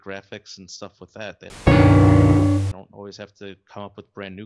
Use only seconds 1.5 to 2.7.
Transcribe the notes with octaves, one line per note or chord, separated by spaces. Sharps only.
C#2 G2 B2 D#3 D4 C#5